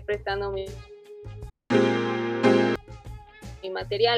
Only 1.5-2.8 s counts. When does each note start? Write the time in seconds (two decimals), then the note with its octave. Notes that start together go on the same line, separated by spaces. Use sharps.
1.70 A#2 G#3 C4 G4
2.43 A#2 G#3 C4 G4